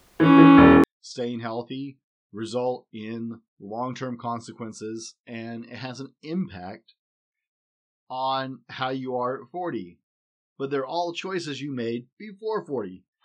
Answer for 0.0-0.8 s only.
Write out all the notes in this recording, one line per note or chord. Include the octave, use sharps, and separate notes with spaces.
E3 C#4
E3
E1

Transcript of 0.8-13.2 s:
staying healthy result in long-term consequences and it has an impact on how you are at 40. But they're all choices you made before 40.